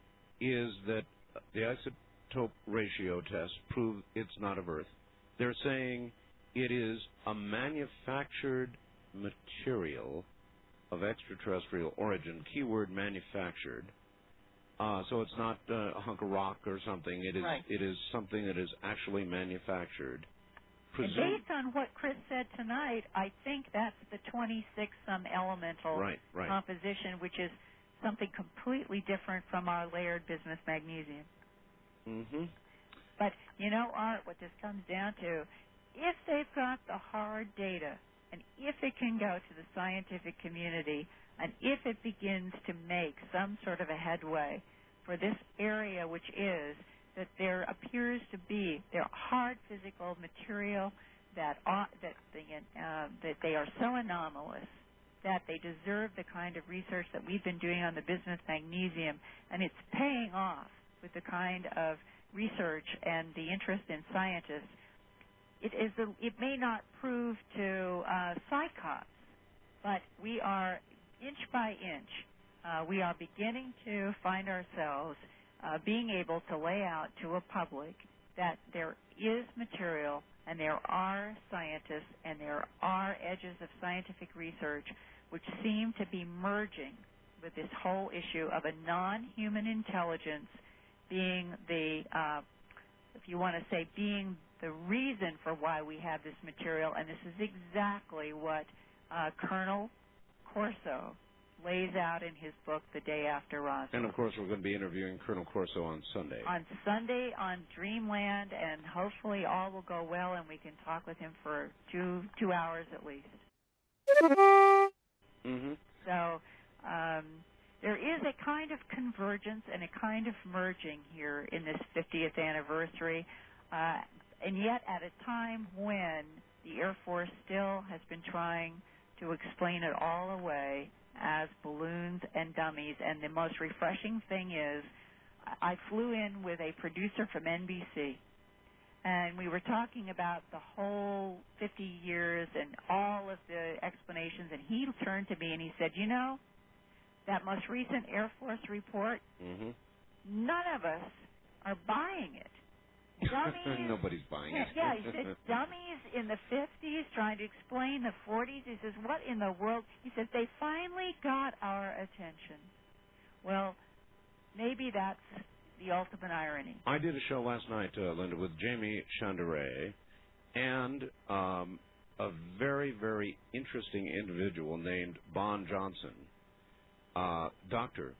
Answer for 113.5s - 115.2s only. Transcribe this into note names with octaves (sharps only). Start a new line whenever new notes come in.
C#5
D5
E4
C#4
G4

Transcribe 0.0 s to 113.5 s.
is that the isotope ratio test prove it's not of Earth. They're saying it is a manufactured material of extraterrestrial origin. Keyword manufactured. Uh, so it's not uh, a hunk of rock or something. It is Right. it is something that is actually manufactured. And based on what Chris said tonight, I think that's the 26 some elemental right, right. composition, which is something completely different from our layered bismuth magnesium. mm-hmm. But you know, Art, what this comes down to, if they've got the hard data, and if it can go to the scientific community, and if it begins to make some sort of a headway for this area, which is that there appears to be there hard physical material that ought, that the, uh, that they are so anomalous that they deserve the kind of research that we've been doing on the bismuth magnesium, and it's paying off with the kind of research and the interest in scientists. It is a, it may not prove to uh, psychops, but we are inch by inch. Uh, we are beginning to find ourselves uh, being able to lay out to a public that there is material and there are scientists and there are edges of scientific research which seem to be merging with this whole issue of a non-human intelligence being the, uh, if you want to say, being the reason for why we have this material. And this is exactly what uh, Colonel Corso lays out in his book, The Day After Roswell. And of course, we're going to be interviewing Colonel Corso on Sunday. on Sunday on Dreamland, and hopefully all will go well, and we can talk with him for two two hours at least.